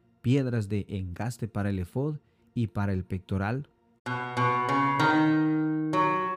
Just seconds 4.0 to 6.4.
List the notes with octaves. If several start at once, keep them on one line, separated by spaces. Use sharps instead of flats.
B2
B2
C#3
D#3
F#3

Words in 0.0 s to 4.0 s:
piedras de engaste para el efod y para el pectoral,